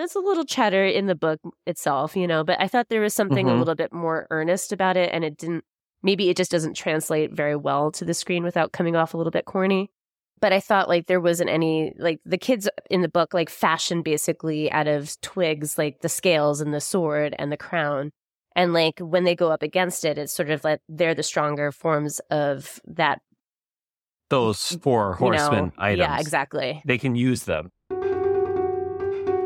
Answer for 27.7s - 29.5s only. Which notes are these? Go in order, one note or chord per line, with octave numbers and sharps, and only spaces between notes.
F#4
G4
F#4
G4
F#4
G4
F#4
G4
F#4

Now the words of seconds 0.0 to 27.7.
It's a little chatter in the book itself, you know. But I thought there was something a Mhm. little bit more earnest about it, and it didn't. Maybe it just doesn't translate very well to the screen without coming off a little bit corny but I thought like there wasn't any like the kids in the book like fashion basically out of twigs like the scales and the sword and the crown and like when they go up against it it's sort of like they're the stronger forms of that Those four you know- horsemen items. yeah exactly They can use them.